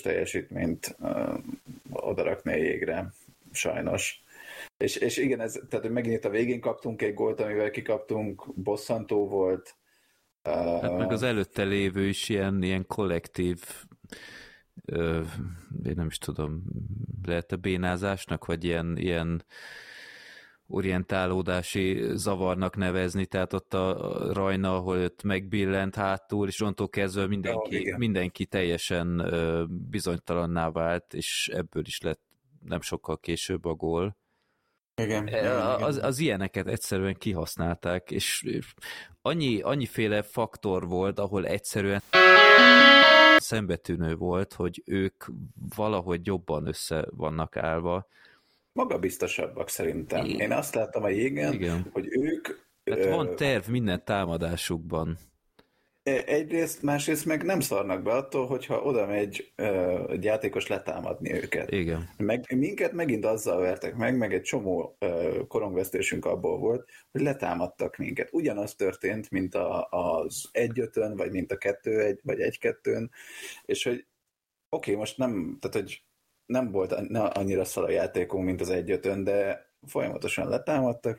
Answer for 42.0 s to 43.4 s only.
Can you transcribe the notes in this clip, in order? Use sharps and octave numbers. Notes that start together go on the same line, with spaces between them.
F#3 C#5 E5
G#3
B3
C#4
D#4